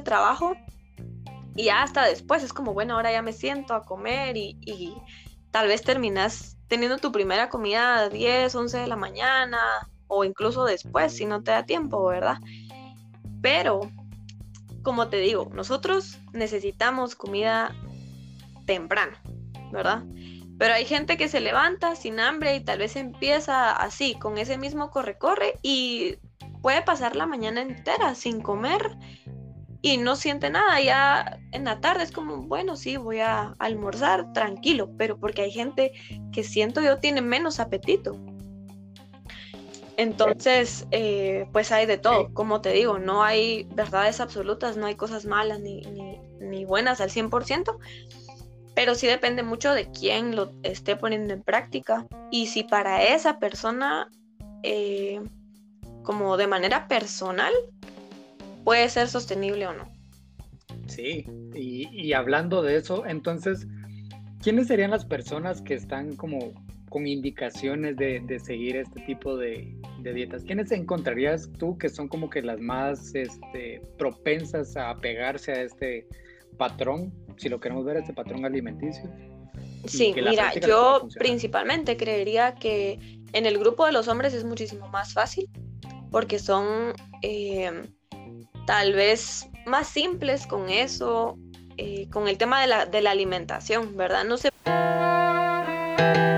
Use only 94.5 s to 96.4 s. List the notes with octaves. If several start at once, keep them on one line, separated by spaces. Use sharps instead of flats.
E3 F4
F4
E4
E3 G4
E3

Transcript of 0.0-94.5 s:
trabajo y hasta después es como, bueno, ahora ya me siento a comer y, y tal vez terminas teniendo tu primera comida a 10, 11 de la mañana o incluso después si no te da tiempo, ¿verdad? Pero, como te digo, nosotros necesitamos comida temprano, ¿verdad? Pero hay gente que se levanta sin hambre y tal vez empieza así, con ese mismo corre-corre y puede pasar la mañana entera sin comer y no siente nada. Ya en la tarde es como, bueno, sí, voy a almorzar tranquilo, pero porque hay gente que siento yo tiene menos apetito. Entonces, eh, pues hay de todo, como te digo, no hay verdades absolutas, no hay cosas malas ni, ni, buenas al 100%, pero sí depende mucho de quién lo esté poniendo en práctica y si para esa persona eh, como de manera personal puede ser sostenible o no. Sí, y, hablando de eso, entonces, ¿quiénes serían las personas que están como con indicaciones de, seguir este tipo de, dietas? ¿Quiénes encontrarías tú que son como que las más este, propensas a pegarse a este patrón, si lo queremos ver, este patrón alimenticio? Sí, mira, yo principalmente creería que en el grupo de los hombres es muchísimo más fácil porque son eh, tal vez más simples con eso, eh, con el tema de la, de la alimentación, ¿verdad? No se